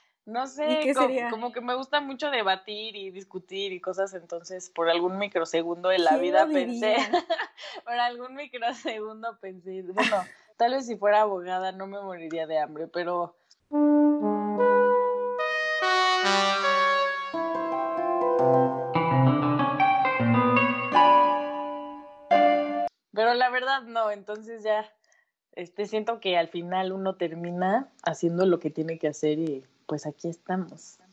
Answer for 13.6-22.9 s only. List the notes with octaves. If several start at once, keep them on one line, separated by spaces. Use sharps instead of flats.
D4
G#3
B4
D#5
F#4
G3
C#5
E4
C5
G5
F4
B4
C3
C4
E3
C3
D3
D3
C#4
G5
C5
A#2
B3
C#5
D4 D5 G#5 B5
D4 F#4 D5 F5